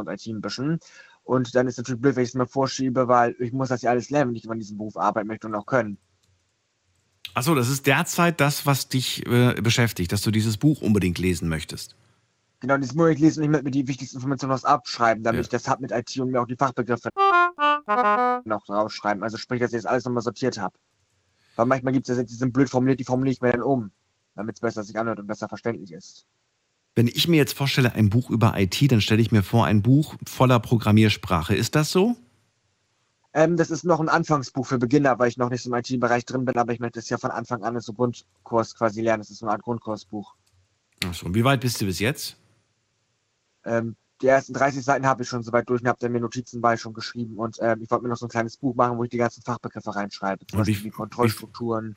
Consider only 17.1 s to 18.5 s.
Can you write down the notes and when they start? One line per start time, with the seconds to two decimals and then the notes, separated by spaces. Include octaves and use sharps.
17.18 G4
17.32 F4
17.60 D4
17.89 G#3
17.96 B3
18.03 G#3
18.17 B3